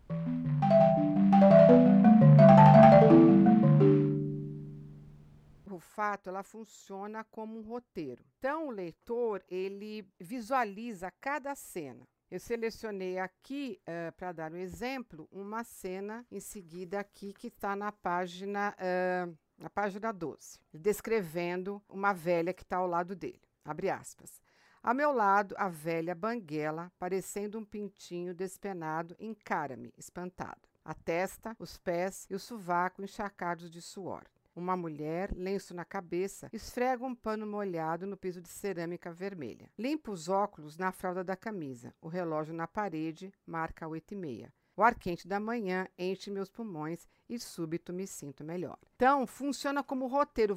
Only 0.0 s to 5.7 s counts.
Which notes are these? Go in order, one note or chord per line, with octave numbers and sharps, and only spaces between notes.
E3
B3
D3
G3 G5
E5
E3 G5
D4
G3
G3 G5
D5
E3 E5
D5
B3 B4
G3
A3
D3
G3 E5
G5
D3 A5
G5
A3 E5
G5
E3 D5
A4
B3 E4
G3
A3
D3
D4 G4